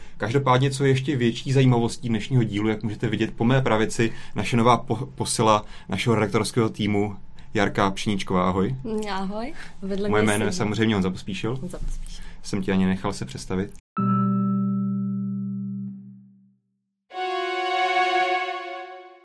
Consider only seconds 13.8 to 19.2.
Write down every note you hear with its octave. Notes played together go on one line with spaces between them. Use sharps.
B2 G3 E6
F4 F#4 C#5 F#5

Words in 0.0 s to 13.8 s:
Každopádně, co je ještě větší zajímavostí dnešního dílu, jak můžete vidět po mé pravici, naše nová po- posila našeho redaktorského týmu, Jarka Pšíničková, ahoj. Ahoj. Vedle Moje jméno je samozřejmě Honza Pospíšil. Honza Pospíšil. Jsem ti ani nechal se představit.